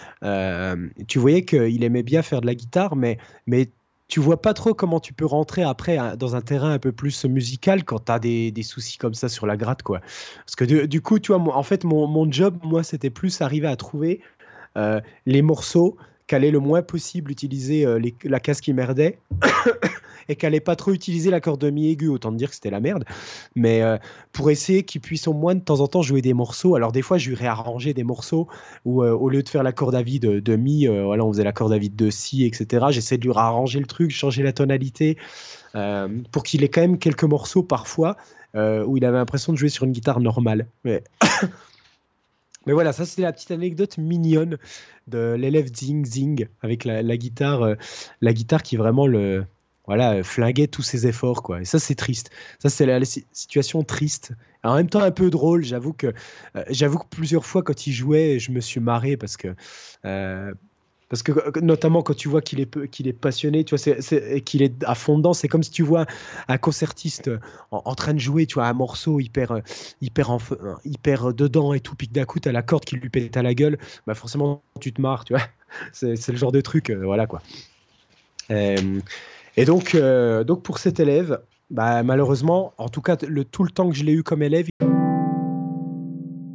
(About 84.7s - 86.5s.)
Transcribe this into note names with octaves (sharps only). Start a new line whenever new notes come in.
D3 E3 F#3 C4 B4 D5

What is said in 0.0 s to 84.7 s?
euh, tu voyais qu'il aimait bien faire de la guitare, mais, mais tu vois pas trop comment tu peux rentrer après dans un terrain un peu plus musical quand tu as des, des, soucis comme ça sur la gratte, quoi. Parce que du, coup, tu vois, en fait, mon, mon job, moi, c'était plus arriver à trouver euh, les morceaux qu'allait le moins possible utiliser la casse qui merdait et qu'elle n'allait pas trop utiliser la corde mi aiguë, autant dire que c'était la merde. Mais euh, pour essayer qu'il puisse au moins de temps en temps jouer des morceaux. Alors des fois, je lui réarrangeais des morceaux où euh, au lieu de faire la corde à vide de, mi, euh, voilà, on faisait la corde à vide de si, etc. J'essaie de lui réarranger le truc, changer la tonalité pour qu'il ait quand même quelques morceaux parfois où il avait l'impression de jouer sur une guitare normale. Mais Mais voilà, ça c'est la petite anecdote mignonne de l'élève Zing Zing avec la, guitare, la guitare qui vraiment le, voilà, euh, flinguer tous ses efforts, quoi. Et ça, c'est triste. Ça, c'est la, situation triste. en même temps, un peu drôle. J'avoue que, euh, j'avoue que plusieurs fois, quand il jouait, je me suis marré parce que, euh, parce que notamment quand tu vois qu'il est, qu'il est passionné, tu vois, qu'il est à fond dedans, c'est comme si tu vois un concertiste en, train de jouer, tu vois, un morceau hyper, hyper, en, hyper dedans et tout, puis d'un coup, tu as la corde qui lui pète à la gueule, bah forcément, tu te marres, tu vois. C'est, le genre de truc, voilà, quoi. Et donc, euh, donc pour cet élève, bah, malheureusement, en tout cas, le, tout le temps que je l'ai eu comme élève,